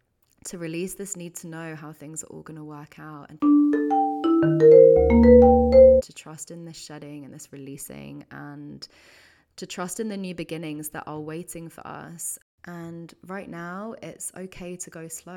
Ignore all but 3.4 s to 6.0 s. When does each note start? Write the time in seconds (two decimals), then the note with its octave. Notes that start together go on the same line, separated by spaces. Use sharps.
3.42 D4
3.73 A4
3.91 G5
4.24 E4
4.43 D#3
4.60 A#4
4.72 C5
4.96 D2
5.10 A#3
5.23 B4
5.42 G5
5.72 C5